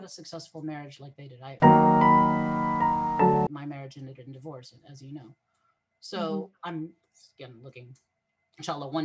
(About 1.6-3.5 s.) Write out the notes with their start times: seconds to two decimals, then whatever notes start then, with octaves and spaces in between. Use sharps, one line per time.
1.62 D#3 F#3 A#3 A#5
2.01 B5
2.80 A#5
3.19 D3 F#3 A3 A5